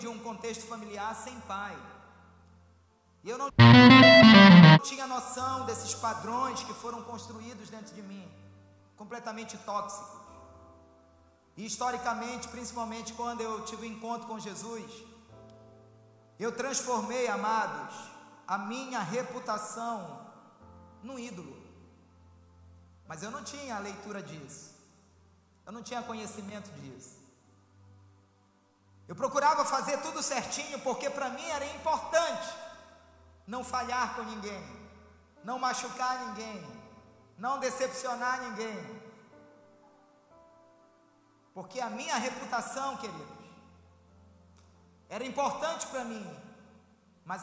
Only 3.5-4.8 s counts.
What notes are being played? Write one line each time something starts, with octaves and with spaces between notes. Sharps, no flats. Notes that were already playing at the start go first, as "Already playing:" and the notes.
A#2
B3
C4
E5
A3
G3
F3
D#3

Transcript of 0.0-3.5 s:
de um contexto familiar sem pai. E eu não